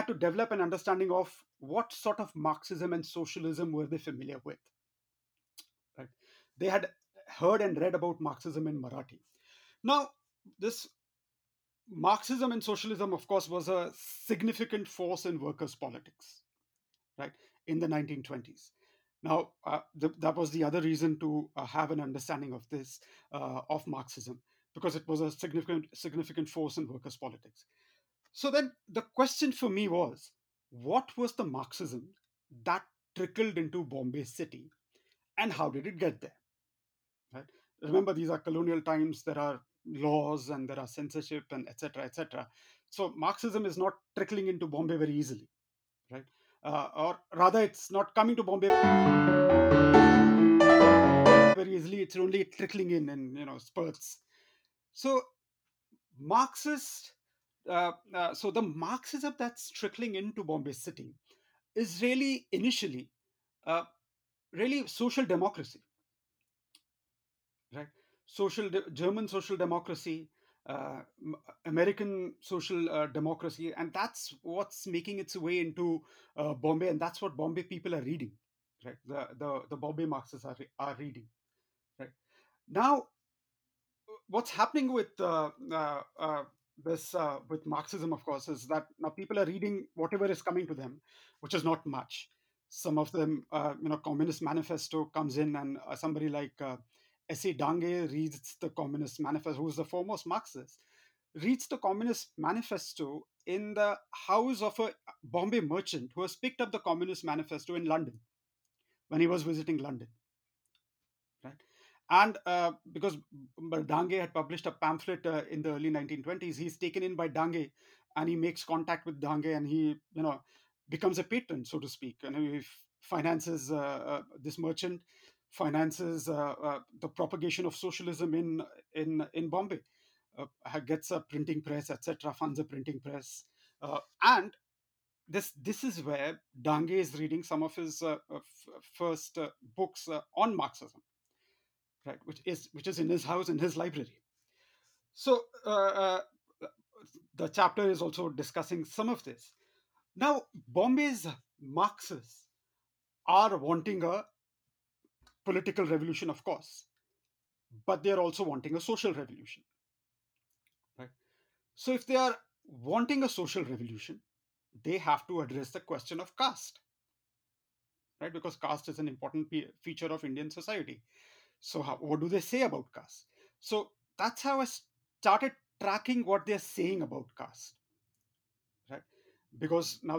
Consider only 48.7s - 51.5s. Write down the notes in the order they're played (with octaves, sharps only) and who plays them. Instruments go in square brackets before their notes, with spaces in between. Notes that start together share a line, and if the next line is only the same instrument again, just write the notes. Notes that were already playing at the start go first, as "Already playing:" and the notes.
Already playing: [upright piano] F#4 A4
G2
D3
F#3
E2
D3
A2 F#4 A4
A2
E3
E3 D5
E5
F#2 B4 D5
C#3
A2 B4 D5